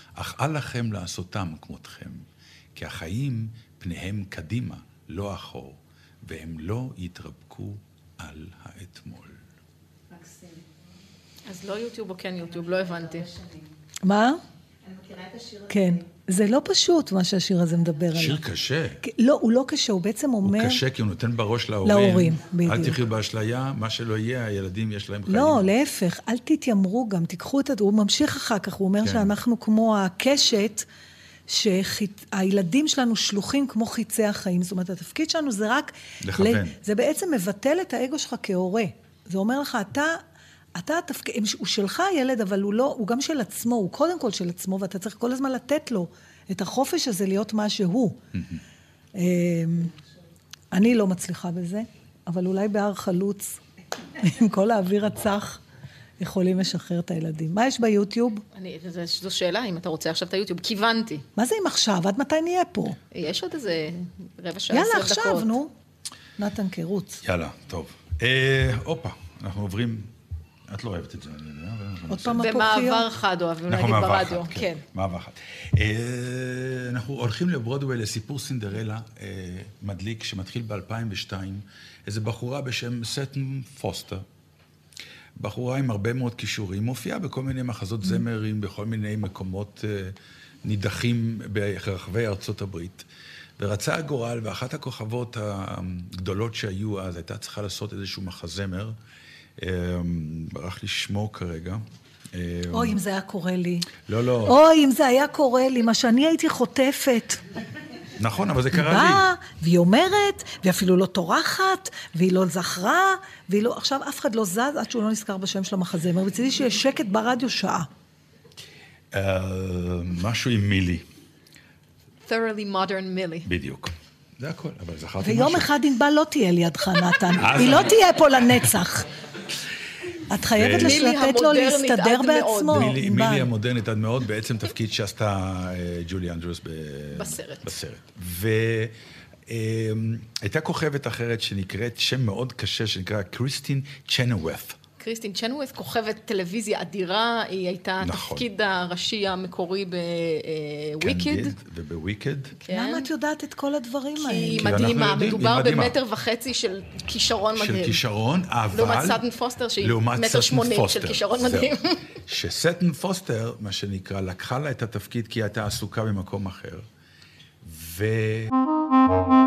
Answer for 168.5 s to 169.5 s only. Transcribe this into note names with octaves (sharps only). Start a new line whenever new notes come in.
C4
D#4
C4
F#2
C4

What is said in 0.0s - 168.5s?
אך אל לכם לעשותם כמותכם, כי החיים פניהם קדימה, לא אחור, והם לא יתרפקו על האתמול. אז לא יוטיוב או כן יוטיוב, לא הבנתי. מה? אני מכירה את השיר הזה. כן. זה לא פשוט מה שהשיר הזה מדבר עליו. שיר קשה. לא, הוא לא קשה, הוא בעצם אומר... הוא קשה כי הוא נותן בראש להורים. להורים, בדיוק. אל תחיו באשליה, מה שלא יהיה, הילדים יש להם חיים. לא, להפך, אל תתיימרו גם, תיקחו את... הד- הוא ממשיך אחר כך, הוא אומר כן. שאנחנו כמו הקשת, שהילדים שלנו שלוחים כמו חיצי החיים. זאת אומרת, התפקיד שלנו זה רק... לכוון. ל- זה בעצם מבטל את האגו שלך כהורה. זה אומר לך, אתה... אתה התפקיד, הוא שלך הילד, אבל הוא לא, הוא גם של עצמו, הוא קודם כל של עצמו, ואתה צריך כל הזמן לתת לו את החופש הזה להיות מה שהוא. אמ, אני לא מצליחה בזה, אבל אולי בהר חלוץ, עם כל האוויר הצח, יכולים לשחרר את הילדים. מה יש ביוטיוב? אני, זו, שאלה, אם אתה רוצה עכשיו את היוטיוב. כיוונתי. מה זה אם עכשיו? עד מתי נהיה פה? יש עוד איזה רבע שעה, יאללה, עשרים דקות. עכשיו, נו. נתן, כרוץ. יאללה, טוב. אה, הופה, אנחנו עוברים... את לא אוהבת את זה, אני יודע. אבל עוד. פעם במעבר חד אוהבים אנחנו להגיד ברדיו, חד, כן. מעבר חד. אה, אנחנו הולכים לברודווי לסיפור סינדרלה אה, מדליק שמתחיל ב-2002. איזו בחורה בשם סטן פוסטר. בחורה עם הרבה מאוד כישורים, מופיעה בכל מיני מחזות זמרים, בכל מיני מקומות אה, נידחים ברחבי ארצות הברית. ורצה הגורל, ואחת הכוכבות הגדולות שהיו אז, הייתה צריכה לעשות איזשהו מחזמר. אה, ברח לי שמו כרגע. אה, אוי, אם זה היה קורה לי. לא, לא. אוי, אם זה היה קורה לי, מה שאני הייתי חוטפת. נכון, אבל זה קרה לי. באה, והיא אומרת, והיא אפילו לא טורחת, והיא לא זכרה, והיא לא... עכשיו אף אחד לא זז עד שהוא לא נזכר בשם של המחזמר. מצידי שיהיה שקט ברדיו שעה. אה, משהו עם מילי, thoroughly modern מילי. בדיוק. זה הכל, אבל זכרתי משהו. ויום אחד ענבל לא תהיה לידך, נתן. היא לא תהיה פה לנצח. את חייבת לתת לו המודרנית להסתדר. בעצמו. מילי. מילי המודרנית עד מאוד, בעצם תפקיד שעשתה אה, ג'ולי אנדרוס ב... בסרט. בסרט. והייתה כוכבת אחרת שנקראת, שם מאוד קשה, שנקרא קריסטין צ'נווית. קריסטין צ'נווית, כוכבת טלוויזיה אדירה, היא הייתה נכון. התפקיד הראשי המקורי בוויקד. קנדיד ובוויקד. למה את יודעת את כל הדברים היא האלה? כי אנחנו מדהימה, יודעים, היא מדובר מדהימה. במטר וחצי של כישרון מדהים. של כישרון, אבל... לעומת סאדן פוסטר, שהיא מטר שמונים, של. כישרון זהו. מדהים. שסאטון פוסטר, מה שנקרא, לקחה לה את התפקיד כי היא הייתה עסוקה במקום אחר,